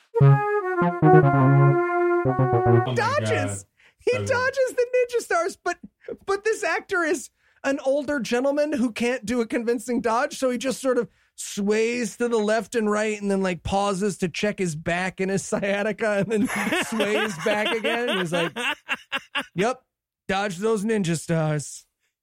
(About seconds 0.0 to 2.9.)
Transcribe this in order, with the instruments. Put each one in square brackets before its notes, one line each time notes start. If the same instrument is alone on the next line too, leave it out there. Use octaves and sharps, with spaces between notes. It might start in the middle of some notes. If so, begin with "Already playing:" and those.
[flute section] A#4
[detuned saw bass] C#3 [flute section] G#4
[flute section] F#4
F4
[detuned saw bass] F3
[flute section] F4
[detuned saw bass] D#3 [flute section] F#4
[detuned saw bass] D#3
[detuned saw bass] C#3 [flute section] F4
[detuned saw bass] C#3
C3
C#3
[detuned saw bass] C3 [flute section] F#4
[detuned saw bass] C3
A#2
A#2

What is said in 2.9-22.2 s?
my dodges. He dodges the ninja stars, but but this actor is an older gentleman who can't do a convincing dodge, so he just sort of sways to the left and right and then like pauses to check his back and his sciatica and then sways back again. And he's like, Yep, dodge those ninja stars.